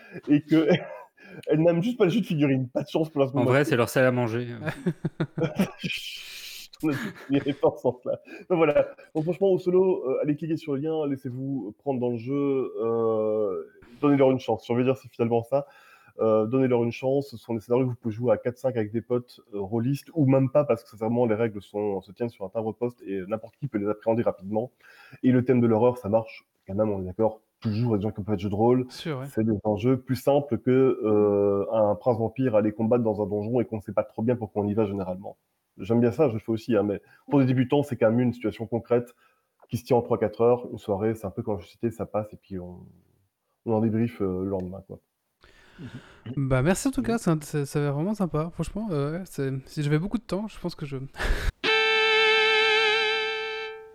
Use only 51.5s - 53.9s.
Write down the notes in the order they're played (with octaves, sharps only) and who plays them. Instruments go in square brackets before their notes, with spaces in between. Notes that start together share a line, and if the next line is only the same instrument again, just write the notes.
[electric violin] A4 G5